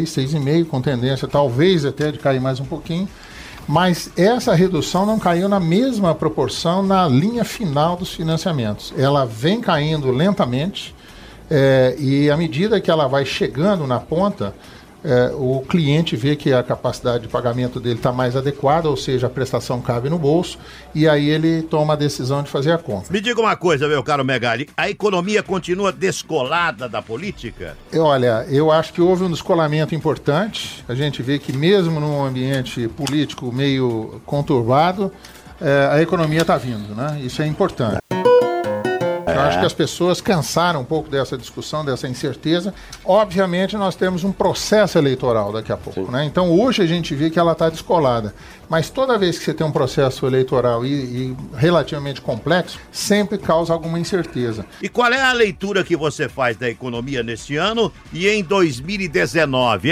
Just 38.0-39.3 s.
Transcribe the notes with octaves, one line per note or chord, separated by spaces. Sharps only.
F#3
B4
F4
G#2
F#4
F3